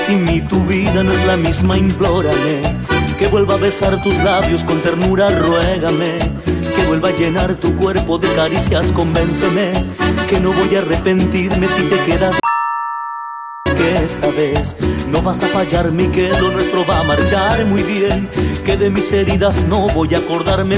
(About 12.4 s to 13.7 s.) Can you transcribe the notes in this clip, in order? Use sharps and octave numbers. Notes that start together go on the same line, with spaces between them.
A#5 D6 E6 A6